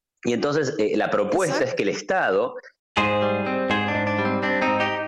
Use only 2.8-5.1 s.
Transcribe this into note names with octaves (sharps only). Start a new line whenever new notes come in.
G#2 G#4 C5
G3
C4
G#2 G#4 C5
D4
G#2
D4
G3
C4
C4 D4
C4 D#4
G#2
D#4 G4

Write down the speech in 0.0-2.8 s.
Y entonces eh, la propuesta es que el Estado